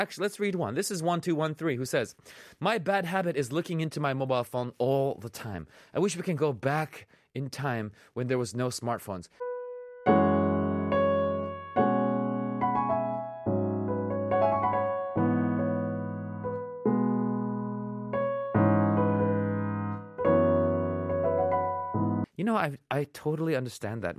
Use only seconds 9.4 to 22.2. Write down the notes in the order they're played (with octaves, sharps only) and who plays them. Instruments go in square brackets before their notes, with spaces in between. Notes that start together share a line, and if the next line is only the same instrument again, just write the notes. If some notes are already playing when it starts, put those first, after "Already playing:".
Already playing: [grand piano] B4
F#2 E3 G#3 C#4 C#5 F#5
C#5
B2 G#3 C#4 C#5 F#5
F#5 B5
G#5 C#6
E5 G#5
G#2 F#3 C#4
B4
C#5
C#5 F#5
E5 G#5
G#5 C#6
F#5 B5
C#5 F#5
G#2 E3 B3
C#5
B4
B2 G#3 B3
C#5
G#2 E3 C#4
B4
B4
B4
F#2 E3 B3 C#5
C#5
B4 E5
C#5 F#5
F#5 B5
G#2 E3 B3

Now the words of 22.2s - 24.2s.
You know, I I totally understand that.